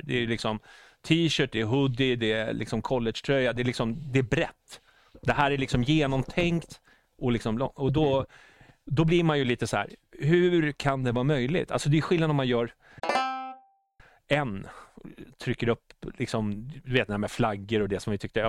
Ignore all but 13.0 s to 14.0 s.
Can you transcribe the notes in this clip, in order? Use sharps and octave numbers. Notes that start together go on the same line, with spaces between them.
E3
D4
C4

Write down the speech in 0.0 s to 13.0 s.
Det är liksom t-shirt, det är hoodie, det är liksom collegetröja, det är liksom, det är brett. Det här är liksom genomtänkt och, liksom, lång- och då, då blir man ju lite så här, hur kan det vara möjligt? Alltså det är skillnad om man gör